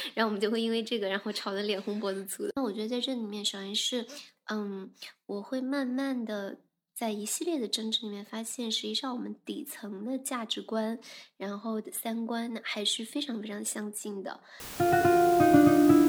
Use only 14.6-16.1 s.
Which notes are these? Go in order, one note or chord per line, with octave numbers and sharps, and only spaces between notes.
F4
F#4
F4
D#4
D4
D#4
E4